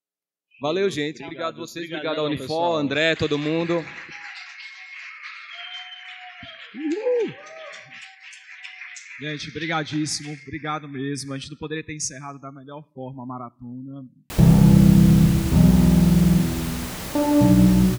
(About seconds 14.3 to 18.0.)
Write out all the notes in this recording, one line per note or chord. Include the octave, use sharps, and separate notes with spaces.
D#1 C2 E3
B1 E2
D4
B1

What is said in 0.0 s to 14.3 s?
Valeu, gente. Obrigado. Obrigado, a vocês. Obrigadão, Obrigado ao Unifor, pessoal. André, todo mundo. Gente, brigadíssimo, obrigado mesmo. A gente não poderia ter encerrado da melhor forma a maratona.